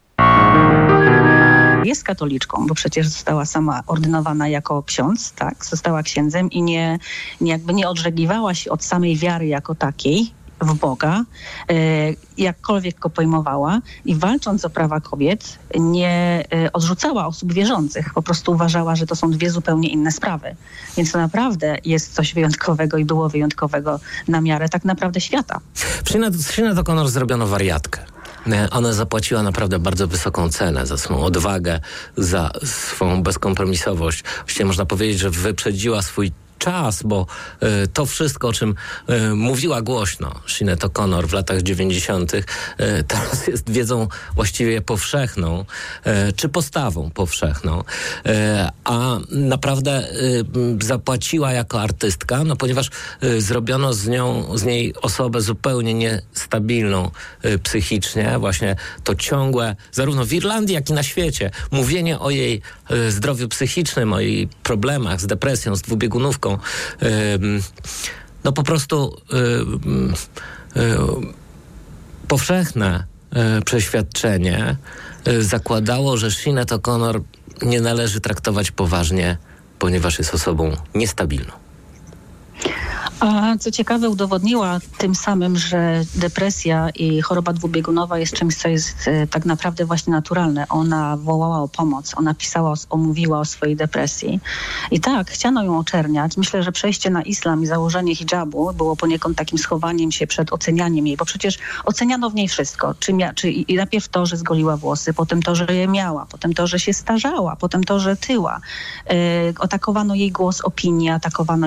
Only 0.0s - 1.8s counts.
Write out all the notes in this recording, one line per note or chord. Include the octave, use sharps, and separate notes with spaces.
A#1 C#6
G#2
D#3
D#3
G4 D#6
G#6
B2
G#6
D#4 G#6
B2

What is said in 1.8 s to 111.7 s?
jest katoliczką, bo przecież została sama ordynowana jako ksiądz, tak, została księdzem i nie, nie jakby nie odżegliwała się od samej wiary jako takiej w Boga, e, jakkolwiek go pojmowała i walcząc o prawa kobiet nie e, odrzucała osób wierzących, po prostu uważała, że to są dwie zupełnie inne sprawy. Więc to naprawdę jest coś wyjątkowego i było wyjątkowego na miarę tak naprawdę świata. Sinead O'Connor zrobiono wariatkę. E, Ona zapłaciła naprawdę bardzo wysoką cenę za swoją odwagę, za swą bezkompromisowość. Właściwie można powiedzieć, że wyprzedziła swój czas, bo e, to wszystko, o czym e, mówiła głośno Sinead O'Connor w latach 90., e, teraz jest wiedzą właściwie powszechną, czy postawą powszechną, a naprawdę zapłaciła jako artystka, no ponieważ zrobiono z nią, z niej osobę zupełnie niestabilną psychicznie, właśnie to ciągłe, zarówno w Irlandii, jak i na świecie, mówienie o jej zdrowiu psychicznym, o jej problemach z depresją, z dwubiegunówką, no po prostu powszechne e, przeświadczenie e, zakładało, że Sinead O'Connor nie należy traktować poważnie, ponieważ jest osobą niestabilną. A co ciekawe, udowodniła tym samym, że depresja i choroba dwubiegunowa jest czymś, co jest e, tak naprawdę właśnie naturalne. Ona wołała o pomoc, ona pisała, o, o- swojej depresji. I tak, chciano ją oczerniać. Myślę, że przejście na islam i założenie hijabu było poniekąd takim schowaniem się przed ocenianiem jej, bo przecież oceniano w niej wszystko. Czy, mia, czy i najpierw to, że zgoliła włosy, potem to, że je miała, potem to, że się starzała, potem to, że tyła. E, atakowano jej głos opinii, atakowano